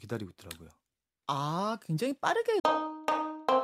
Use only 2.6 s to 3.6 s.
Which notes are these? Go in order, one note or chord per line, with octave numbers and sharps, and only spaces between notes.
D#4
D#4
C4